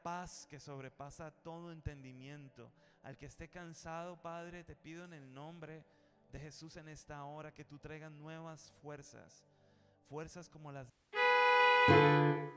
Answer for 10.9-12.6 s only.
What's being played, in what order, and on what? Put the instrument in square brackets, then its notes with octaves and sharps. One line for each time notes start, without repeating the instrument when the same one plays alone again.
[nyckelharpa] G#4 B4
[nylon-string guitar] D3 F4 A4